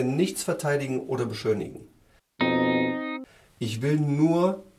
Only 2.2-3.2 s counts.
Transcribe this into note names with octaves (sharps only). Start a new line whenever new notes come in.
F2 B2 C4 D#4